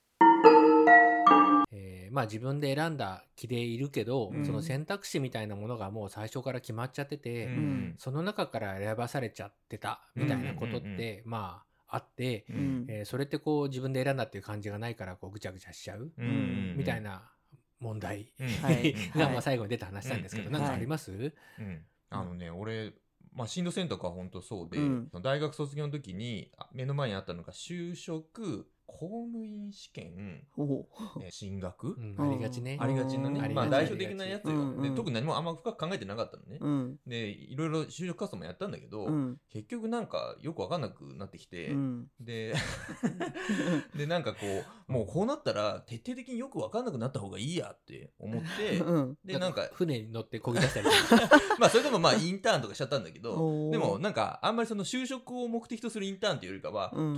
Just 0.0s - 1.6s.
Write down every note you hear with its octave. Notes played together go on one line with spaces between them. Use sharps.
E4
D#4 A#4 A5
F5
D4 D6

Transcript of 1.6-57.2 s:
えーまあ自分で選んだ気でいるけど、うん。その選択肢みたいなものがもう最初から決まっちゃってて、うん。その中から選ばされちゃってたみたいなことって、まああって、ううん。んえーそれってこう自分で選んだっていう感じがないからこうぐちゃぐちゃしちゃう、みたいな問題、が最後に出た話なんですけど、うんなんかあります、うん。あのね、俺、まあ、進路選択は本当そうで、うん。大学卒業の時にあ目の前にあったのが就職公務員試験、進学、うん。ありがちね。ありがちなね、うん。まあ代表的なやつよ、うんうん。で特に何もあんま深く考えてなかったのね、うん。でいろいろ就職活動もやったんだけど、うん。結局なんかよく分かんなくなってきて、うん。ででなんかこうもうこうなったら徹底的によく分かんなくなった方がいいやって思ってうん。でなんか船に乗ってこぎ出したり。とか。まあそれでもまあインターンとかしちゃったんだけどでもなんかあんまりその就職を目的とするインターンっていうよりかは、うん。